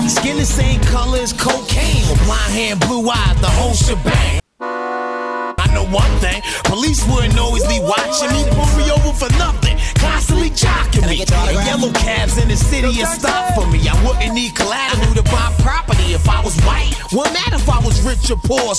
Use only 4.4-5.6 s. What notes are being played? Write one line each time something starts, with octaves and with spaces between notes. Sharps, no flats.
B3 D4 F4 F#4 B4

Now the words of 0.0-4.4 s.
Skin the same color as cocaine. With blonde hair blue eyes, the whole shebang.